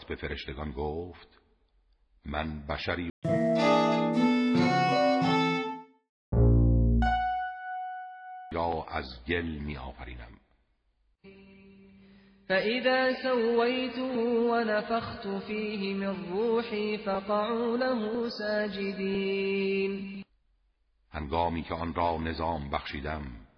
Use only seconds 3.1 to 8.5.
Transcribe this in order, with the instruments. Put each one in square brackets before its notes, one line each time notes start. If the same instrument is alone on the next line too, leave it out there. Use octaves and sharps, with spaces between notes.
[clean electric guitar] E3 A#3 [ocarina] E5
[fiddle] D4 G#4
[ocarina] B3 [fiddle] A4
[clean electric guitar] C#3 F3 [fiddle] F#4
[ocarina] C4 [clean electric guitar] B4 D5
[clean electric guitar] E3 G5 [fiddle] A4
[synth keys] A#1
F#5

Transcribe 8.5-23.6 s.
را از گل می آفرینم فإذا سويته ونفخت فيه من روحي فقعوا له ساجدين هنگامی که آن را نظام بخشیدم